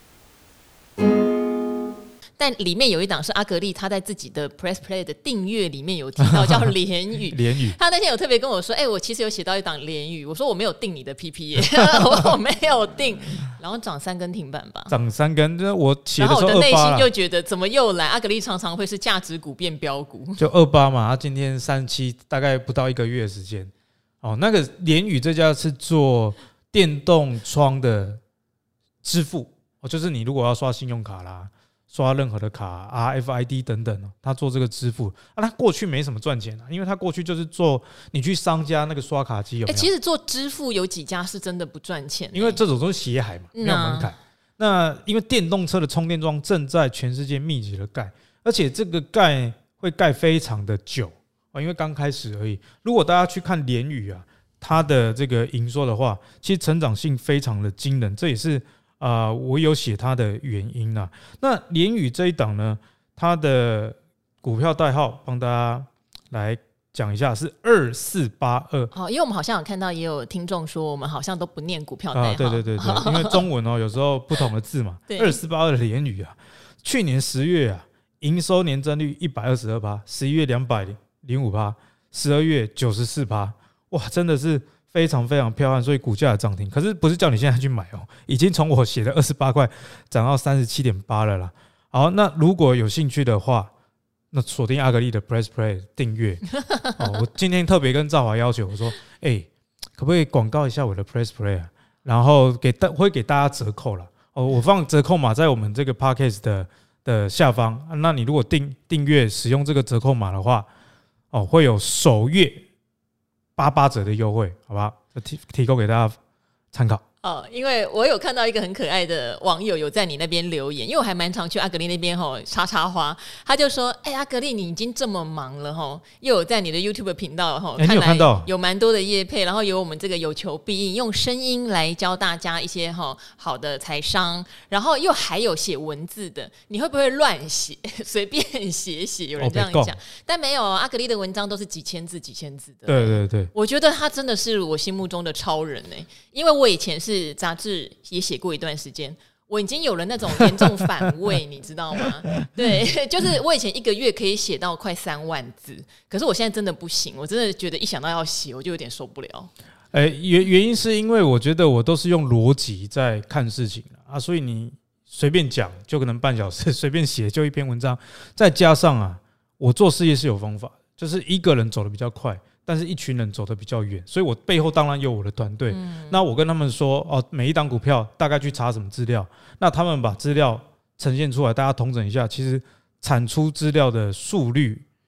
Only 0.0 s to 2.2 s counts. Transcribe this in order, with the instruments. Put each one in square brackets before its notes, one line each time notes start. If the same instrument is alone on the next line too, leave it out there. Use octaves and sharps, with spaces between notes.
[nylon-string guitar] G#3 B3 F4 G#4 A4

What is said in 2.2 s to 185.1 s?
但里面有一档是阿格力，他在自己的 Press Play 的订阅里面有提到叫 联宇。联宇，他那天有特别跟我说，哎、欸，我其实有写到一档联宇，我说我没有订你的 PP 耶，我没有订，然后涨三根停板吧，涨三根，这我写的然后我的内心就觉得怎么又来？阿格力常常会是价值股变标股，就二八嘛，他今天三七，大概不到一个月的时间。哦，那个联宇这家是做电动窗的支付，哦，就是你如果要刷信用卡啦，刷任何的卡，RFID 等等，他做这个支付啊，他过去没什么赚钱啊，因为他过去就是做你去商家那个刷卡机有没有？其实做支付有几家是真的不赚钱，因为这种都是血海嘛，没有门槛。那因为电动车的充电桩正在全世界密集的盖，而且这个盖会盖非常的久啊，因为刚开始而已。如果大家去看联宇啊，它的这个营收的话，其实成长性非常的惊人，这也是啊、呃，我有写它的原因啊。那联宇这一档呢，它的股票代号帮大家来。讲一下是二四八二，好，因为我们好像有看到也有听众说，我们好像都不念股票代号，啊，对对对对，因为中文哦，有时候不同的字嘛。二四八二的联宇啊，去年十月啊，营收年增率一百二十二趴，十一月两百零五趴，十二月九十四趴，哇，真的是非常非常漂亮，所以股价涨停。可是不是叫你现在去买哦，已经从我写的二十八块涨到三十七点八了啦。好，那如果有兴趣的话。那锁定阿格力的 Press Play 订阅 哦，我今天特别跟赵华要求，我说，哎、可不可以广告一下我的 Press Play 啊？然后给大会给大家折扣了哦，我放折扣码在我们这个 Podcast 的 的下方。那你如果订订阅使用这个折扣码的话，哦，会有首月八八折的优惠，好吧？提提供给大家参考。哦，因为我有看到一个很可爱的网友有在你那边留言，因为我还蛮常去阿格丽那边吼插插花，他就说：“哎、欸，阿格丽你已经这么忙了吼，又有在你的 YouTube 频道吼，欸、看来有蛮多的业配，然后有我们这个有求必应，用声音来教大家一些吼好的财商，然后又还有写文字的，你会不会乱写随便写写？有人这样讲，但没有阿格丽的文章都是几千字几千字的。对对对，我觉得他真的是我心目中的超人呢，因为我以前是。是杂志也写过一段时间，我已经有了那种严重反胃，你知道吗？对， 就是我以前一个月可以写到快三万字，可是我现在真的不行，我真的觉得一想到要写，我就有点受不了。哎，原原因是因为我觉得我都是用逻辑在看事情啊，所以你随便讲就可能半小时，随便写就一篇文章，再加上啊，我做事业是有方法，就是一个人走的比较快。但是一群人走得比较远，所以我背后当然有我的团队。那我跟他们说哦，每一档股票大概去查什么资料，那他们把资料呈现出来，大家统整一下，其实产出资料的速率、